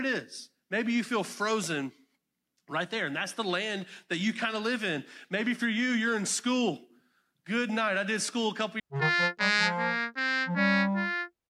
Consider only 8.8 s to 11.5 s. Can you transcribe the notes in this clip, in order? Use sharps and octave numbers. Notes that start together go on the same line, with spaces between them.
C#3
D#3 F4
F3
G3 G#3
F3
A#3
C4
F3
G3 C#4
F4